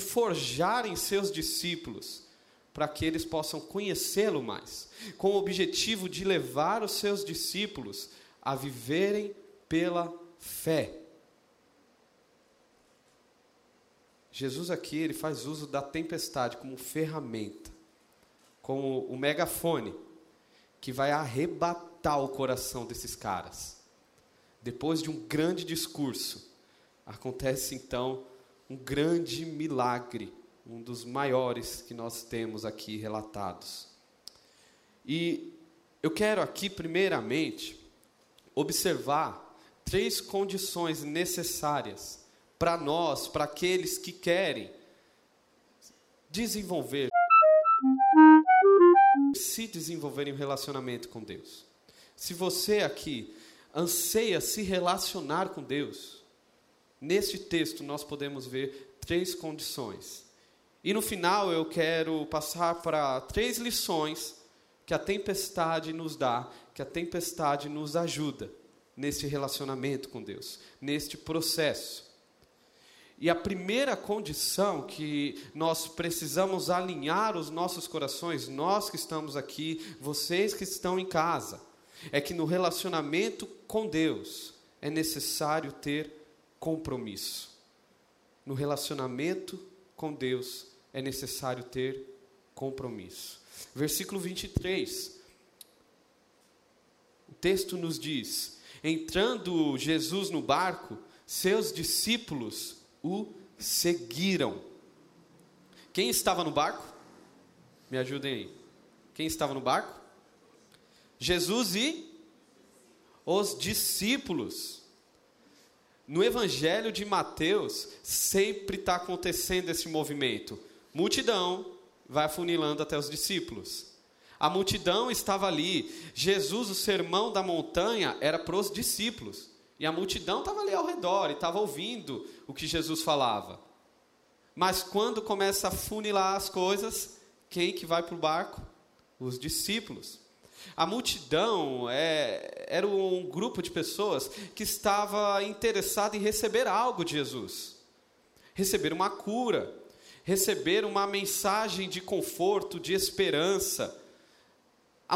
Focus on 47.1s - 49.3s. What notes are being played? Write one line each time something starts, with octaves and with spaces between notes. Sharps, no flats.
F5
E6
D#5
E6
C4
G5
D#4
F#5
G4
F4
G5
C#4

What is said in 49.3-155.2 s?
se desenvolver em relacionamento com Deus. Se você aqui anseia se relacionar com Deus, neste texto nós podemos ver três condições. E no final eu quero passar para três lições que a tempestade nos dá, que a tempestade nos ajuda neste relacionamento com Deus, neste processo. E a primeira condição que nós precisamos alinhar os nossos corações, nós que estamos aqui, vocês que estão em casa, é que no relacionamento com Deus é necessário ter compromisso. No relacionamento com Deus é necessário ter compromisso. Versículo 23. O texto nos diz: Entrando Jesus no barco, seus discípulos o seguiram. Quem estava no barco? Me ajudem aí. Quem estava no barco? Jesus e os discípulos. No Evangelho de Mateus, sempre está acontecendo esse movimento. Multidão vai afunilando até os discípulos. A multidão estava ali. Jesus, o sermão da montanha, era para os discípulos. E a multidão estava ali ao redor e estava ouvindo o que Jesus falava. Mas quando começa a funilar as coisas, quem que vai para o barco? Os discípulos. A multidão é, era um grupo de pessoas que estava interessada em receber algo de Jesus, receber uma cura, receber uma mensagem de conforto, de esperança. A